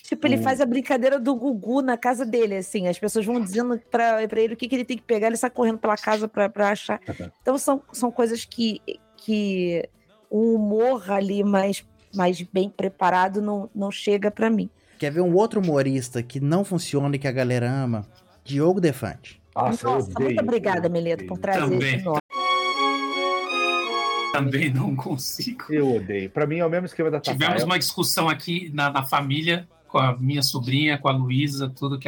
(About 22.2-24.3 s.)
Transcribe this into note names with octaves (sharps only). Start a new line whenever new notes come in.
C4 F#4 C#6
C#4 G#4
C#4 F#4 C#6
C4 F4 G#4 D#6
A#3 F4 G#4 C#6